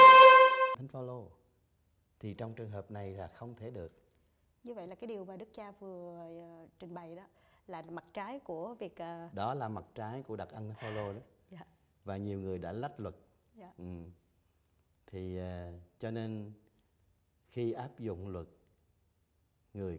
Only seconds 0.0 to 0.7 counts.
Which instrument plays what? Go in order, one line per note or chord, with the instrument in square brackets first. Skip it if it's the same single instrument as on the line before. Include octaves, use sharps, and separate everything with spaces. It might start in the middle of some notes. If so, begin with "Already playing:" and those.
Already playing: [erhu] C5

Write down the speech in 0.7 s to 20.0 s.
thánh phaolô thì trong trường hợp này là không thể được. Như vậy là cái điều mà Đức cha vừa ờ, trình bày đó là mặt trái của việc ờ, đó là mặt trái của đặc ân thánh phaolô đó. Dạ, và nhiều người đã lách luật. Dạ, ừ. thì à, cho nên khi áp dụng luật người